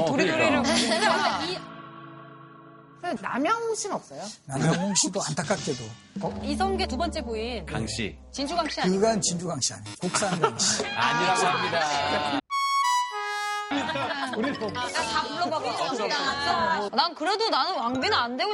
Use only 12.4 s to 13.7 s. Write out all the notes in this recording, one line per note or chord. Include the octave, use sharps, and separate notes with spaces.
C#6
B5
G#4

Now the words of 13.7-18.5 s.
다 불러봐봐. 난 그래도 나는 왕비는 안 되고